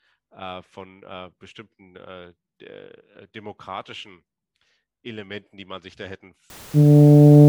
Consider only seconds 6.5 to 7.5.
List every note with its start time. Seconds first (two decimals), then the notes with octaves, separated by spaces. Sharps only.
6.76 D3